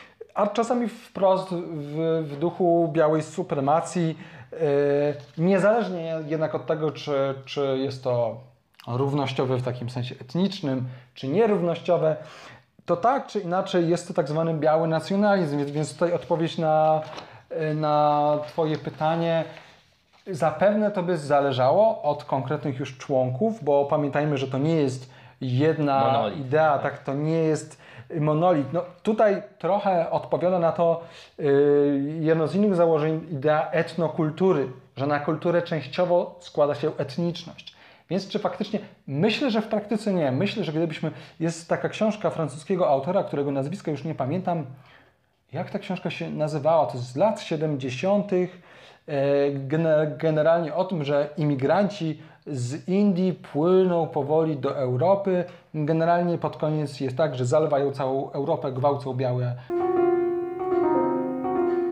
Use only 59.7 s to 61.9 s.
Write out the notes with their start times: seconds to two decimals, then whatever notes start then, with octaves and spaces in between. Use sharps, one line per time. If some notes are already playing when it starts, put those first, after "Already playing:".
Already playing: F4
59.80 F#4
59.96 F4
60.59 F#4
60.71 F4
60.83 D#4
60.95 C4
61.44 F#4
61.55 F4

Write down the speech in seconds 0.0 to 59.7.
a czasami wprost w, w duchu białej supremacji, yy, niezależnie jednak od tego, czy, czy jest to równościowe w takim sensie etnicznym, czy nierównościowe, to tak czy inaczej jest to tak zwany biały nacjonalizm, więc, więc tutaj odpowiedź na, na Twoje pytanie. Zapewne to by zależało od konkretnych już członków, bo pamiętajmy, że to nie jest jedna Monolit. idea, tak, to nie jest monolit. No, tutaj trochę odpowiada na to yy, jedno z innych założeń idea etnokultury, że na kulturę częściowo składa się etniczność. Więc czy faktycznie, myślę, że w praktyce nie. Myślę, że gdybyśmy, jest taka książka francuskiego autora, którego nazwiska już nie pamiętam, jak ta książka się nazywała? To z lat 70. e, gene- Generalnie o tym, że imigranci z Indii płyną powoli do Europy. Generalnie pod koniec jest tak, że zalewają całą Europę, gwałcą białe